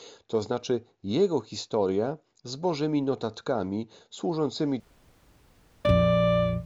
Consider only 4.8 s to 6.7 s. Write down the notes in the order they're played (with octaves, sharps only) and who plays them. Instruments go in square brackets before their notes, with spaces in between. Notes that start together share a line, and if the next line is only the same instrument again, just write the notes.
[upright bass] A#1 F2 [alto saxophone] D5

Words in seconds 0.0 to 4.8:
to znaczy Jego historia z Bożymi notatkami służącymi